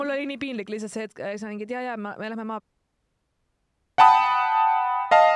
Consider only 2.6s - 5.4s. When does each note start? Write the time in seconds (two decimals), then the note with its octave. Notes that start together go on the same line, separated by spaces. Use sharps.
3.98 F#5 G5 A5 B5 D#6
5.11 D#5 F5 A5